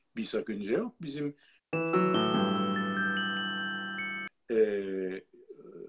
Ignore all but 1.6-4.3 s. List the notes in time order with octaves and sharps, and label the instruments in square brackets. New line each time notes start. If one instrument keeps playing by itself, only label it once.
[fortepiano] E3 [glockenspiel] E7
[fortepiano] F#3 [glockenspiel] E6
[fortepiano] A2 [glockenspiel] G7
[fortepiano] G2 [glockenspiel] G7
[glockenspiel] E6
A6
G6
F#7
F#7
G6
G6
C#7